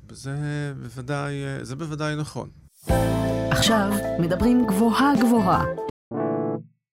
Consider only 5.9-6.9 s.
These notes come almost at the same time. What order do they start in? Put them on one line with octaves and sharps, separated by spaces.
A#2 D3 A3 E3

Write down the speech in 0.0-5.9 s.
וזה בוודאי, אה, זה בוודאי נכון. עכשיו מדברים גבוהה גבוהה,